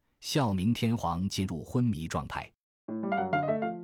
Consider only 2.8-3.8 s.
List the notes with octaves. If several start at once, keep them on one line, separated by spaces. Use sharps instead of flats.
A2
G3
F5
F#2 F#5
D3 F5
D#5
A3 E5
F3 F5